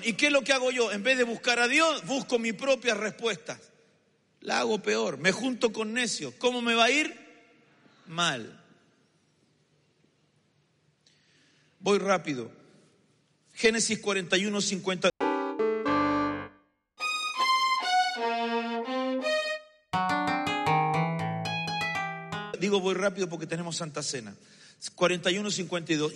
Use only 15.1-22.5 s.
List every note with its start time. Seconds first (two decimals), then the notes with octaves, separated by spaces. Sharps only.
15.20 C#4 D#4 G4 A#4 B4 G#5
15.59 A3 G#4 A4
15.86 G1 D4 C5 D6
17.00 D#6
17.37 C6
17.82 F#5
18.20 A#3
18.85 C4
19.22 D#5
19.93 F#3
20.09 D4
20.27 C4
20.47 G#4
20.66 D#3
20.94 E3
21.19 A2
21.45 G#5
21.67 G#5
21.81 E5
21.95 G4
22.32 G#3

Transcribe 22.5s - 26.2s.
Digo voy rápido porque tenemos Santa Cena. 41, 52.